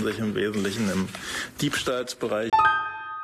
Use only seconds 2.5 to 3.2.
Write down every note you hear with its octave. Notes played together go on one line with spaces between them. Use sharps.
A5
D#6
G6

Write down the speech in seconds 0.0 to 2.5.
sich im Wesentlichen im Diebstahlsbereich.